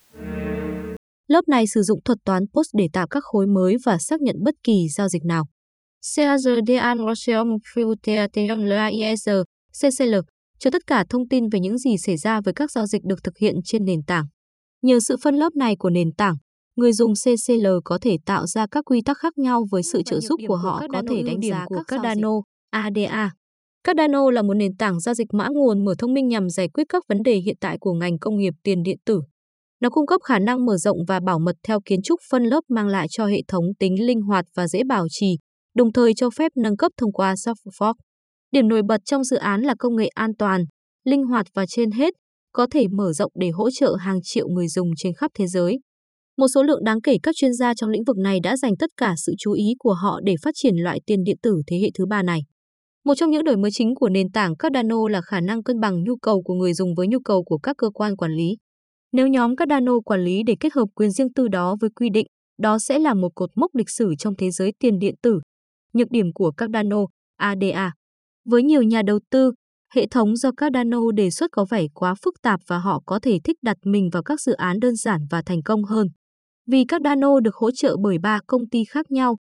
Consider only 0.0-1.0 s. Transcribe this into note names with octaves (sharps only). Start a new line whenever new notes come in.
D#2 D#3 F#3 A3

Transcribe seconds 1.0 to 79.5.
Lớp này sử dụng thuật toán Post để tạo các khối mới và xác nhận bất kỳ giao dịch nào. CCL cho tất cả thông tin về những gì xảy ra với các giao dịch được thực hiện trên nền tảng. Nhờ sự phân lớp này của nền tảng, người dùng CCL có thể tạo ra các quy tắc khác nhau với sự trợ giúp của họ có thể đánh giá của Cardano, ADA. Cardano là một nền tảng giao dịch mã nguồn mở thông minh nhằm giải quyết các vấn đề hiện tại của ngành công nghiệp tiền điện tử. Nó cung cấp khả năng mở rộng và bảo mật theo kiến trúc phân lớp mang lại cho hệ thống tính linh hoạt và dễ bảo trì, đồng thời cho phép nâng cấp thông qua soft fork. Điểm nổi bật trong dự án là công nghệ an toàn, linh hoạt và trên hết, có thể mở rộng để hỗ trợ hàng triệu người dùng trên khắp thế giới. Một số lượng đáng kể các chuyên gia trong lĩnh vực này đã dành tất cả sự chú ý của họ để phát triển loại tiền điện tử thế hệ thứ ba này. Một trong những đổi mới chính của nền tảng Cardano là khả năng cân bằng nhu cầu của người dùng với nhu cầu của các cơ quan quản lý. Nếu nhóm Cardano quản lý để kết hợp quyền riêng tư đó với quy định, đó sẽ là một cột mốc lịch sử trong thế giới tiền điện tử. Nhược điểm của Cardano, ADA. Với nhiều nhà đầu tư, hệ thống do Cardano đề xuất có vẻ quá phức tạp và họ có thể thích đặt mình vào các dự án đơn giản và thành công hơn. Vì các Dano được hỗ trợ bởi ba công ty khác nhau,